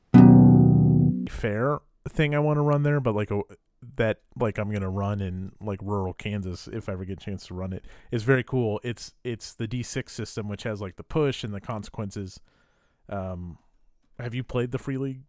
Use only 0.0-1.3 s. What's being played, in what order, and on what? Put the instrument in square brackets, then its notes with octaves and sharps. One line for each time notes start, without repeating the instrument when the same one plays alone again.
[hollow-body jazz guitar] D#2 B2 [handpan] F#3 B3 C#4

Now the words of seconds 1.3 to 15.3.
fair thing I want to run there, but like a that like I'm gonna run in like rural Kansas if I ever get a chance to run it. It's very cool. It's it's the D6 system which has like the push and the consequences. Um, have you played the Free League